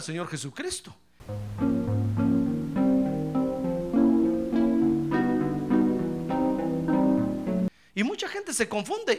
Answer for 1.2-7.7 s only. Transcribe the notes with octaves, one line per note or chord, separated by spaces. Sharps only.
G#2
F3 A#3 C#4
G#2
F3 A#3 C#4
D#3
G3 C4
D#3
G3 C4
F3
A#3 C#4 E4
F3
A#3 C#4 E4
D3
G3 B3 D#4 F#4
D3
G3 B3 D#4 F#4
E3
G3 C4 D#4
E3
G3 C4 D#4
A#2
F#3 A3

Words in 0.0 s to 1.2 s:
Señor Jesucristo.